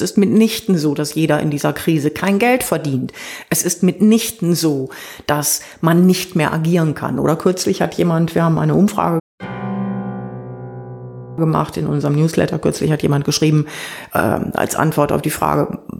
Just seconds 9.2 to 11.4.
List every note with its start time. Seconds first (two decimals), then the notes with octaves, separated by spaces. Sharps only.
9.40 B1 C3 G3 C5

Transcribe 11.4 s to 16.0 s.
gemacht in unserem Newsletter, kürzlich hat jemand geschrieben, äh, als Antwort auf die Frage,